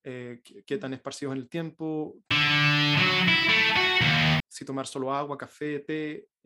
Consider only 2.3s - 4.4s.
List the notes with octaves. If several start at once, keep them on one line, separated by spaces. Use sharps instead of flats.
D3
F#3 F#4
E4
A3
F#4
D#2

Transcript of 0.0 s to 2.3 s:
Eh, qué, tan esparcidos en el tiempo?